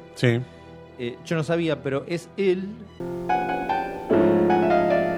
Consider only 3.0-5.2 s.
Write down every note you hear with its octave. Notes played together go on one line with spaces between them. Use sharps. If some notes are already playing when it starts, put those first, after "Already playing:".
Already playing: C3 F3
F#5 G#5
F#5 G#5
G5 A5
G#2 F3 A3 C#4 E4
F#5 G#5
E5
D#5 F5
D5 E5